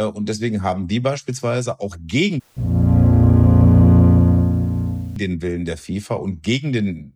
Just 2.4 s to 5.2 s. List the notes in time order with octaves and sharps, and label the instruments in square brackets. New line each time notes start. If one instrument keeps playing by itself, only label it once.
[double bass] A#1 F2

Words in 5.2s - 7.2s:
den Willen der FIFA und gegen den